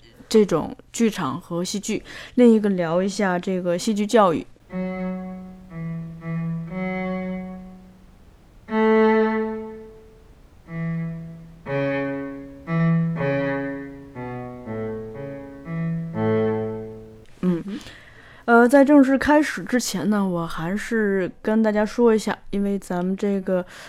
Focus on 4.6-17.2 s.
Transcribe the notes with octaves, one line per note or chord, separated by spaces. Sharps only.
F#3
E3
E3
F#3
A3
E3
C#3
E3
C#3
B2
A2
C#3
E3
A2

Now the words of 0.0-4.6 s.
这种剧场和戏剧。另一个聊一下这个戏剧教育。